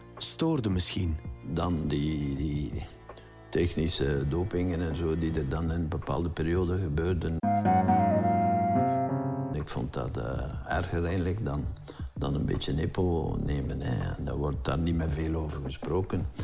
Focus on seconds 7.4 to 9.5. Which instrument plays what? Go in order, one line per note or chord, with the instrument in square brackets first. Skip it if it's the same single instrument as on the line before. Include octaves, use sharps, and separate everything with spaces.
[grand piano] G#2 [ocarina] F5
[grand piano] F#2 [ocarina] F#5
[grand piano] G#2 [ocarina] F#5
[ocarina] F5
[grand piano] A#2 [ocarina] D#5
[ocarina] F5
[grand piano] C3
C#3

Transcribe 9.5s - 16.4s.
Ik vond dat uh, erger eigenlijk dan, dan een beetje nepo nemen. Hè. En daar wordt daar niet meer veel over gesproken.